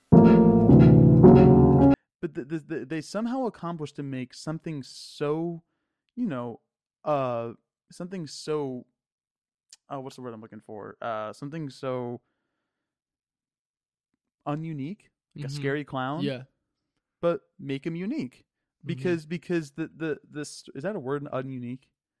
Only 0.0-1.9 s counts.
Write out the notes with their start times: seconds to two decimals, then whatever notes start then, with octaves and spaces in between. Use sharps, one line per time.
0.12 A1 A2 F3 A#3
0.69 D2 C3 E3
1.23 D#2 C#3 F#3
1.78 C#4